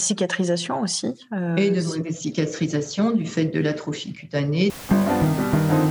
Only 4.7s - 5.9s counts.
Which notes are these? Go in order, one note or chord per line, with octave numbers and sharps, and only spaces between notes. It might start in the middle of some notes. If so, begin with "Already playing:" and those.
G1 G3
G2 F3 B3 D4
C2 D#3
B2 G3
G2 D#3
D3 F3 C4 D#4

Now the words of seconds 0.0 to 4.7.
cicatrisation aussi. Euh, et de mauvaise cicatrisation du fait de l'atrophie cutanée,